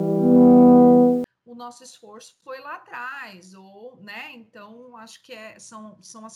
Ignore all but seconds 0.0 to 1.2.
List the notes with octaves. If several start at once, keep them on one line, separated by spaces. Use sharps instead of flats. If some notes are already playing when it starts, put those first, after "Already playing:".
Already playing: E3 G3
B3